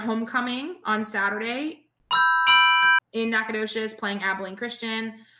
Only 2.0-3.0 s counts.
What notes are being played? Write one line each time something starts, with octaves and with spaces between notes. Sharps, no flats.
B5 E6 G6
B5 E6 G6 D7 F#7
G6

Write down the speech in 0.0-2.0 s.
homecoming on Saturday